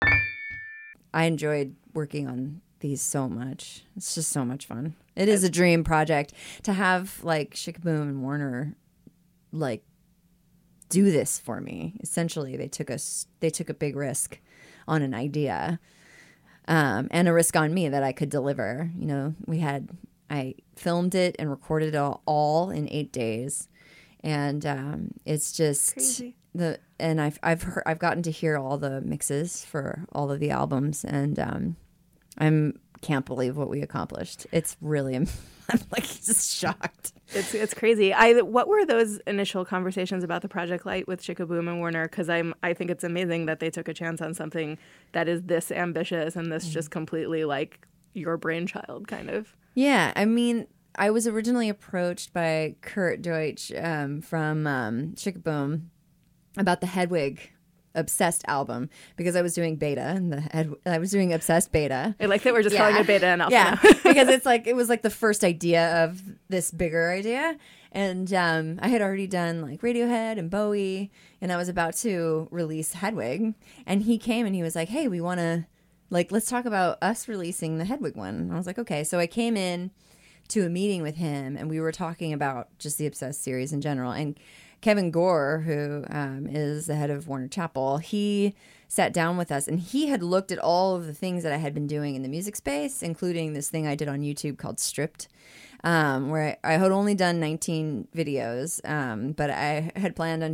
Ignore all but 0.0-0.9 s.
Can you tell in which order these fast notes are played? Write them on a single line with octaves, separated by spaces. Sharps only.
A6 C#7 D7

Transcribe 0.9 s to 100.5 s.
I enjoyed working on these so much. It's just so much fun. It is a dream project to have like Sh-K-Boom and Warner like do this for me. Essentially, they took us they took a big risk on an idea um, and a risk on me that I could deliver. You know, we had I filmed it and recorded it all, all in eight days, and um, it's just Crazy. the and I've I've heard, I've gotten to hear all the mixes for all of the albums, and um, I'm can't believe what we accomplished. It's really I'm like just shocked. It's it's crazy. I what were those initial conversations about the Project Light with Sh-K-Boom and Warner? Because I'm I think it's amazing that they took a chance on something that is this ambitious and this just completely like your brainchild kind of. Yeah, I mean, I was originally approached by Kurt Deutsch um, from um, Sh-K-Boom about the Hedwig Obsessed album because I was doing beta and the Hed- I was doing Obsessed beta. I like that we're just calling it beta and alpha Yeah, now. because it's like it was like the first idea of this bigger idea, and um, I had already done like Radiohead and Bowie, and I was about to release Hedwig, and he came and he was like, "Hey, we want to like let's talk about us releasing the Hedwig one." And I was like, "Okay." So I came in to a meeting with him, and we were talking about just the Obsessed series in general, and. Kevin Gore, who um, is the head of Warner Chappell, he sat down with us and he had looked at all of the things that I had been doing in the music space, including this thing I did on YouTube called Stripped, um, where I, I had only done 19 videos, um, but I had planned on